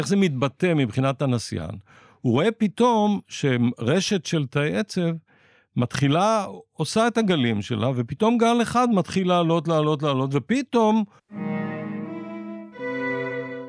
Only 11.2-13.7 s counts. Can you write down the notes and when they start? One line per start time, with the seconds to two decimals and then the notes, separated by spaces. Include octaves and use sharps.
11.34 A#2 D#3 F#3 G#3
12.06 G#3 E4
12.74 C3 B4